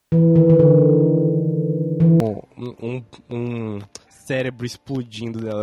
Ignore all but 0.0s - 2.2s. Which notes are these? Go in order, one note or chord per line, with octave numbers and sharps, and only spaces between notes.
E3
D#3
D#3
D3
E3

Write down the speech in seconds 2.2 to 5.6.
Um, um, um cérebro explodindo dela.